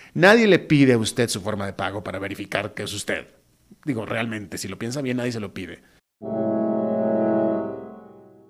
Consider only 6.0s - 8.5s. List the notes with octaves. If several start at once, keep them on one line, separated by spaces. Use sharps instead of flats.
C2 A2 F#3 G#3 G4 E5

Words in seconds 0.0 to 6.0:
Nadie le pide a usted su forma de pago para verificar que es usted. Digo, realmente, si lo piensa bien, nadie se lo pide.